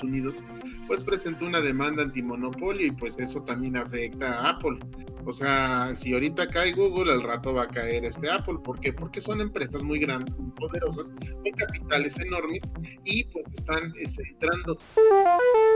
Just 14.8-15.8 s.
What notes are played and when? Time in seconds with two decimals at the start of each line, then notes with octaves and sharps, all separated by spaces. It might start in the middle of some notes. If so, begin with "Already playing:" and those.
14.97 A4
15.11 G4
15.25 F4
15.39 B4
15.54 A4